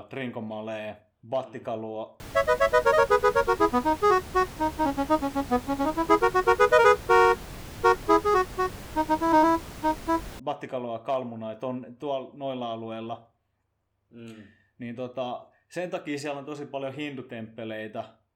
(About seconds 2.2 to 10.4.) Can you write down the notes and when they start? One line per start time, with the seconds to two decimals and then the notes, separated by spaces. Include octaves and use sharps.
2.35 C#5 E5
2.48 B4 D#5
2.60 C#5 E5
2.73 B4 D#5
2.85 A#4 C#5
2.92 D#5
2.98 A#4 C#5
3.10 G#4 B4
3.23 G#4 B4
3.35 A#4 C#5
3.48 F#4 A#4
3.60 E4 G#4
3.73 B3
3.85 D#4
4.02 G#4
4.10 F#4
4.35 F#4
4.60 D#4
4.79 D#4
4.85 C#4
4.98 C#4
5.10 D#4
5.22 C#4
5.35 C#4
5.51 B3
5.68 C#4
5.79 C#4
5.85 D#4
5.97 E4
6.09 E4 G#4
6.22 F#4 A#4
6.35 F#4
6.47 F#4 A#4
6.60 G#4 B4
6.72 B4 D#5
6.78 A#4
6.84 G#4 B4
7.09 F#4 A#4
7.84 F#4 A#4
8.09 E4 G#4
8.25 G#4
8.34 F#4
8.58 F#4
8.96 D#4
9.09 D#4
9.21 E4
9.32 D#4
9.42 E4
9.83 D#4
10.08 E4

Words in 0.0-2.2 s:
Trincomalee, Battikalua,